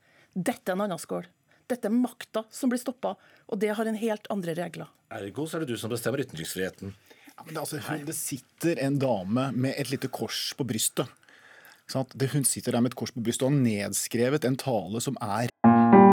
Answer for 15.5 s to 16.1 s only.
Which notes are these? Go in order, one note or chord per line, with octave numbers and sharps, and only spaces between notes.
A#2
G3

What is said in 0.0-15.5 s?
dette er en annen skål. Dette er makta som blir stoppa, og det har en helt andre regler. Ergo så er det du som bestemmer ytringsfriheten. Ja, det, altså, det, sitter en dame med et lite kors på brystet. Hun sitter der med et kors på brystet og har nedskrevet en tale som er